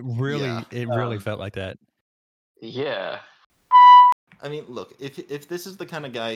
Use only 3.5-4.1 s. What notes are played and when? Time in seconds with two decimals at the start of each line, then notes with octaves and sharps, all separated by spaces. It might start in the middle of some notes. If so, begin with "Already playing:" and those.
3.72 B5